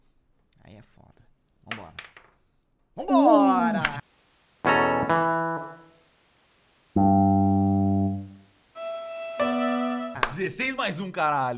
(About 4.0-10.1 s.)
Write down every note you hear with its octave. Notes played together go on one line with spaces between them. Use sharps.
E2 B2 C#4 A4 A#5
E3
G2
E5
B3 D5